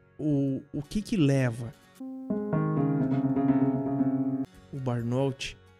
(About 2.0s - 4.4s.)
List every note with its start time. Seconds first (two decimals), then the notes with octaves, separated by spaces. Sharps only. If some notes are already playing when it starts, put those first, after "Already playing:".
Already playing: C4
2.30 G#3
2.53 D#3
2.77 C#3
3.00 C3
3.11 C#3
3.23 C3
3.36 C#3
3.48 C3
3.61 C#3
3.74 C3
3.86 C#3
3.99 C3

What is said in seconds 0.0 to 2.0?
o, o que que leva